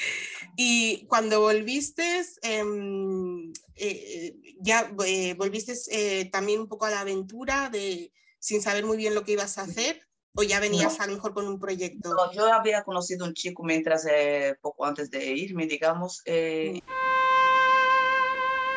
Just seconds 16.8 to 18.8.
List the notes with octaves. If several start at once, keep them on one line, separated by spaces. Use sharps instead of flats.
C5
C5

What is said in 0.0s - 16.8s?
Y cuando volviste, em, eh, ya eh, volviste eh, también un poco a la aventura de sin saber muy bien lo que ibas a hacer. ¿O ya venías no. a lo mejor con un proyecto? No, yo había conocido un chico mientras, eh, poco antes de irme, digamos, eh, mm.